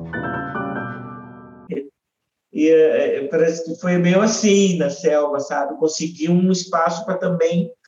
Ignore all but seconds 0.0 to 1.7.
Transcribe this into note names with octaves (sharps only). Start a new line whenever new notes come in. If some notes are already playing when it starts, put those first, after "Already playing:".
Already playing: E2
C#3 G3 B3 E4 F#6 A6
E6 G6
C#3 E6 G6
G3 C#4 D6 F#6
B2 E6 G6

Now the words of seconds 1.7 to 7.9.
e é, parece que foi meio assim na selva, sabe? Conseguir um espaço para também,